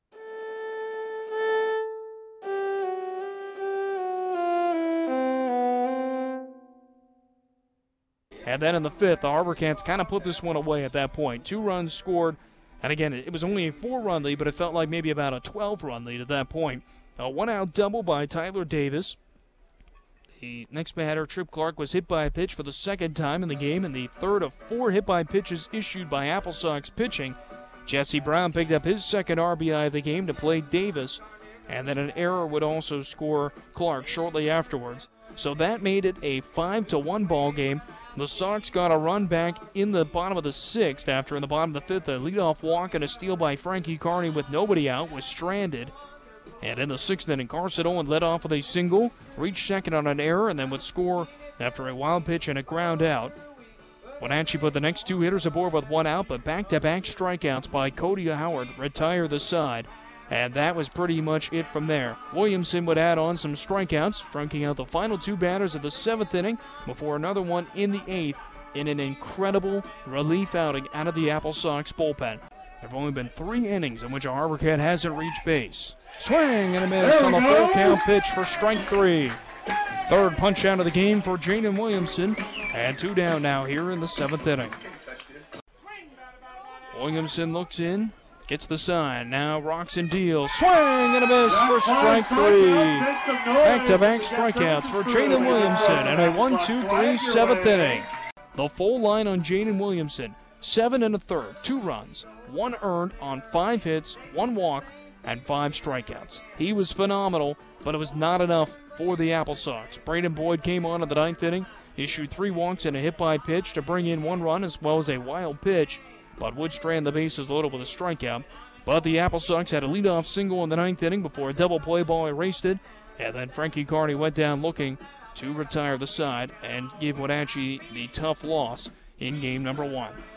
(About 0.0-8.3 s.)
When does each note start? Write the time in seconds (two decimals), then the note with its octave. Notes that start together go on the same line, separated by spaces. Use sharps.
0.17 A4
1.31 A4
2.44 G4
2.83 F#4
3.20 G4
3.59 G4
3.97 F#4
4.34 F4
4.73 E4
5.10 C4
5.48 B3
5.85 C4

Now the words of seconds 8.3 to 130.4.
and then in the fifth, the Harbor Cats kind of put this one away at that point. Two runs scored and again, it was only a four run lead, but it felt like maybe about a 12 run lead at that point. A one out double by Tyler Davis. The next batter, Trip Clark, was hit by a pitch for the second time in the game, and the third of four hit by pitches issued by Apple Sox pitching. Jesse Brown picked up his second RBI of the game to play Davis, and then an error would also score Clark shortly afterwards. So that made it a 5 to 1 ball game. The Sox got a run back in the bottom of the sixth after in the bottom of the fifth, a leadoff walk and a steal by Frankie Carney with nobody out was stranded. And in the sixth inning, Carson Owen led off with a single, reached second on an error, and then would score after a wild pitch and a ground out. Wenatchee put the next two hitters aboard with one out, but back to back strikeouts by Cody Howard retire the side. And that was pretty much it from there. Williamson would add on some strikeouts, striking out the final two batters of the seventh inning before another one in the eighth in an incredible relief outing out of the Apple Sox bullpen. There have only been three innings in which a Harbor Cat hasn't reached base. Swing and a miss on the full count pitch for strike three. Third punch out of the game for Jaden Williamson, and two down now here in the seventh inning. Williamson looks in, gets the sign, now rocks and deals. Swing and a miss for strike three. Back to back strikeouts for Jaden Williamson and a 1 2 3 seventh inning. The full line on Jaden Williamson seven and a third, two runs, one earned on five hits, one walk, and five strikeouts. He was phenomenal, but it was not enough for the Apple Sox. Braden Boyd came on in the ninth inning, issued three walks and a hit by pitch to bring in one run as well as a wild pitch, but would strand the bases loaded with a strikeout. But the Apple Sox had a leadoff single in the ninth inning before a double play ball erased it, and then Frankie Carney went down looking to retire the side and give Wenatchee the tough loss in game number one.